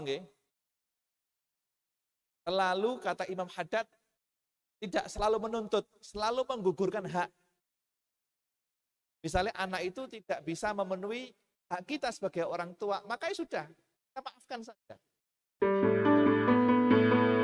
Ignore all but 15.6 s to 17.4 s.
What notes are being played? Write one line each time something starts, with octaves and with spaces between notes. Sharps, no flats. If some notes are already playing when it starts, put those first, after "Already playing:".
G3
A2
D4
A2
B3
B3
A2
B3